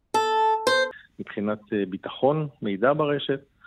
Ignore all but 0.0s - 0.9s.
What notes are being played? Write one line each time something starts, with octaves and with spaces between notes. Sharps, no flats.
A4
C5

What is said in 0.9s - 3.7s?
מבחינת uh, ביטחון, מידע ברשת,